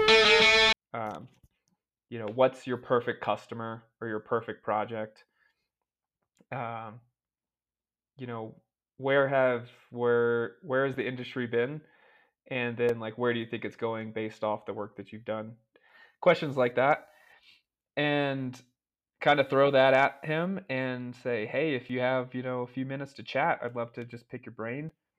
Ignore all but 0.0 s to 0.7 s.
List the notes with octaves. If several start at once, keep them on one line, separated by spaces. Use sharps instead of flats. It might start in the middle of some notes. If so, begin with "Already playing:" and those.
Already playing: A4
A3
G#3
A3